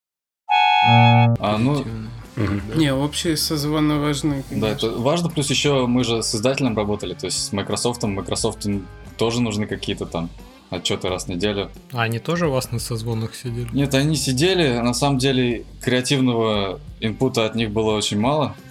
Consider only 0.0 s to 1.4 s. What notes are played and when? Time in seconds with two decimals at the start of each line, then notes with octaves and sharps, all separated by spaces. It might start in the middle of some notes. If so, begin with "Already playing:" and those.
0.49 F#5 G#5 A5
0.84 A#2